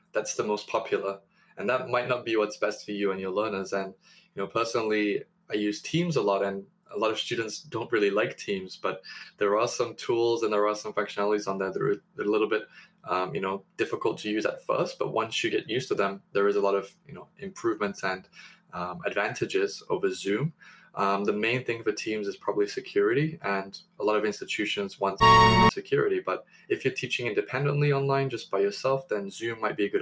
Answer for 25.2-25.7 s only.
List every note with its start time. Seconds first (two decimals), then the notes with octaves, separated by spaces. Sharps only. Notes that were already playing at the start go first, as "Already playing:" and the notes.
Already playing: A#2 F#3 A3 A#5 C#6